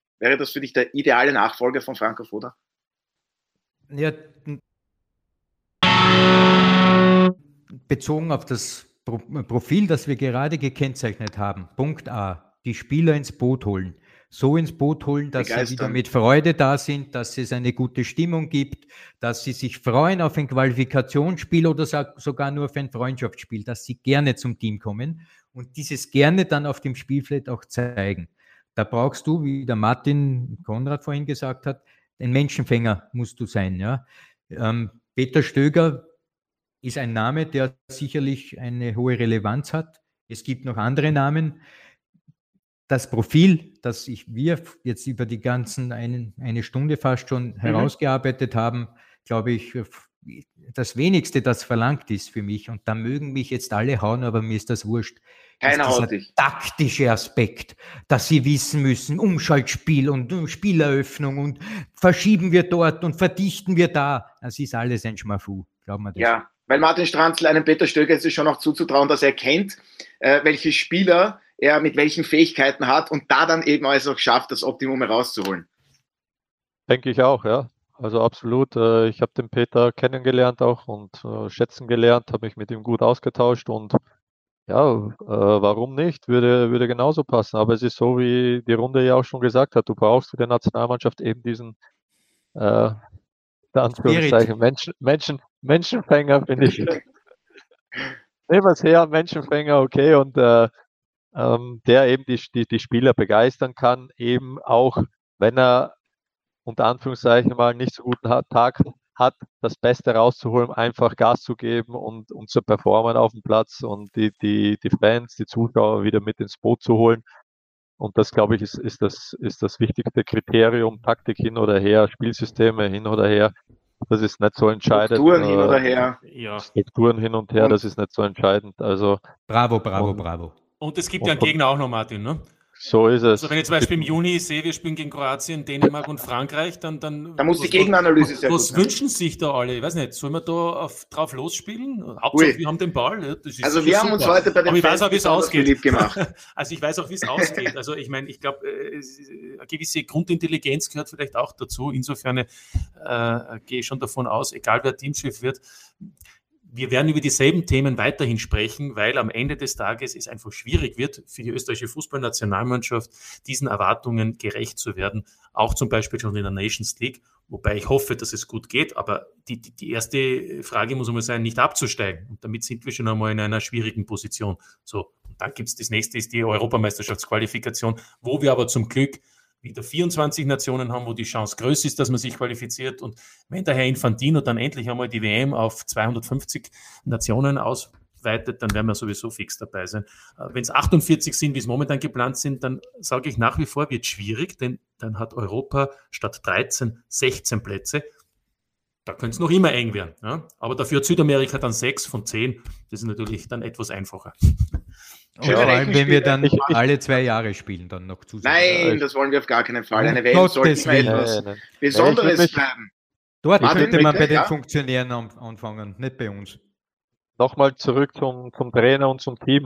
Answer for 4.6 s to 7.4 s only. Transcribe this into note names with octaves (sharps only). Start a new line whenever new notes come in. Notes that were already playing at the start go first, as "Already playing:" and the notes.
F#3 A4